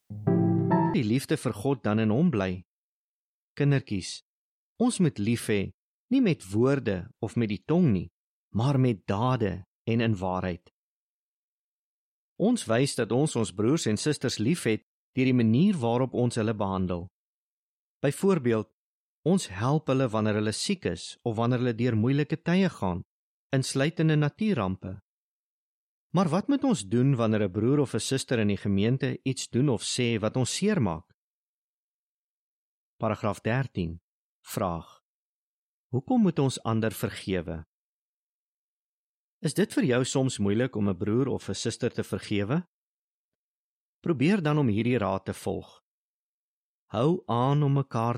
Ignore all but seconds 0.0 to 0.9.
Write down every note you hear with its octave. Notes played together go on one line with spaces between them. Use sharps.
G#2
A2 C#3 F3 E4 G4
E3 F#3 E4 A5 A#5